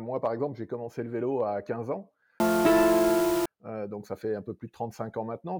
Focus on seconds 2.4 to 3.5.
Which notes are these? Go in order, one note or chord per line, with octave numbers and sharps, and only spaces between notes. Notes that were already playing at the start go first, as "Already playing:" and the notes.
Already playing: F3 A3 F4
E4 A4